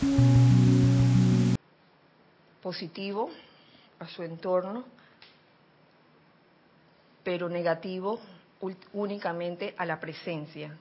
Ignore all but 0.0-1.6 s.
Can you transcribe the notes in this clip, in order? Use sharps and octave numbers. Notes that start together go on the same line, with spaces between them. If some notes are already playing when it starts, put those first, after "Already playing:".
C#4
B2
B2
F#3
C#4
B2
B2
F#3
A#3